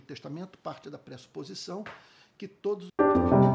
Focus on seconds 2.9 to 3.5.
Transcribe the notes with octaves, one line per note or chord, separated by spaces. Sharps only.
D4 G4
F2
C3 G3